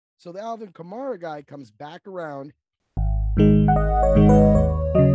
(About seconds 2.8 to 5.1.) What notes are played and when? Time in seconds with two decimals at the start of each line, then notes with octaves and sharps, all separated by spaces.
2.97 G#1
3.37 G#2 D#3 G#3
3.68 F#5
3.76 G#1 D#5
4.03 C#5
4.15 G#2 D#3 G#3
4.29 B4
4.55 D#2 C#5
4.95 C#3 F#3 D#5